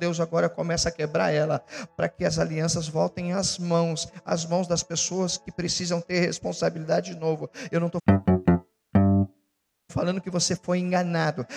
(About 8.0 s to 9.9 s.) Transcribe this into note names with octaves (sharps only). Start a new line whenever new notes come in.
G2
F#2
F2
G2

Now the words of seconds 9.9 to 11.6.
falando que você foi enganado,